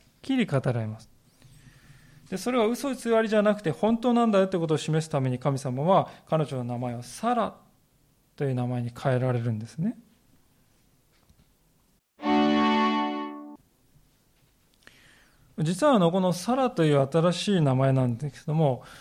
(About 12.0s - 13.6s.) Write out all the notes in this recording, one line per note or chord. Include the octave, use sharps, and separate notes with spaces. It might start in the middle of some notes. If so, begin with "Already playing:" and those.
A3 D4 F#4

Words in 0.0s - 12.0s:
きり語られます。でそれは嘘偽りじゃなくて本当なんだよということを示すために神様は彼女の名前をサラという名前に変えられるんですね。